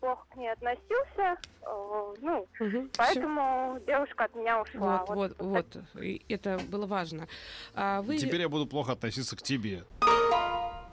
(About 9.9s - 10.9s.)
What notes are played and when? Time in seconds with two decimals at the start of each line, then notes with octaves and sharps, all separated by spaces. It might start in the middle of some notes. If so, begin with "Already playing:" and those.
10.02 D#6
10.07 A#4 D6
10.11 D#5
10.31 F4 B5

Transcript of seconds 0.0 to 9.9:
плохо к ней относился, э, ну, всё. поэтому девушка от меня ушла. Вот, вот, вот. И Это было важно. А вы, Теперь я буду плохо относиться к тебе.